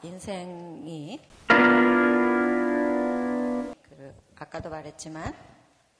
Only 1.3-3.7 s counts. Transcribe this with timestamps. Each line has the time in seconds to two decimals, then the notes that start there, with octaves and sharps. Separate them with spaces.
1.50 B3 D4 E4 F4 A#4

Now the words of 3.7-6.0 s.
그 아까도 말했지만